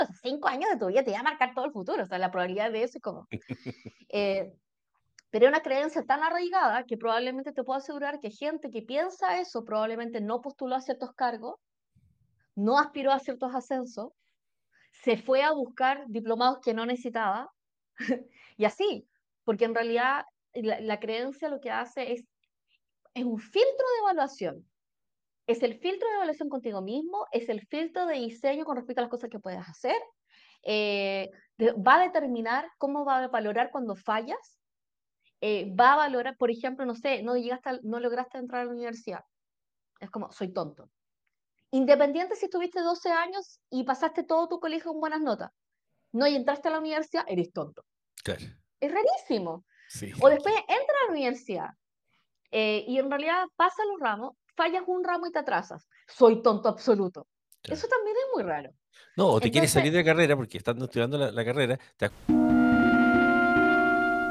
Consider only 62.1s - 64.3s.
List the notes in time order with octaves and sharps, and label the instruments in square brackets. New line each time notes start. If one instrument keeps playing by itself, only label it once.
[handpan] B3 D#4 [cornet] F5
[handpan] B3 D#4
A#3 C#4
F4
B3 D#4
C#4 F4
D#4 F#4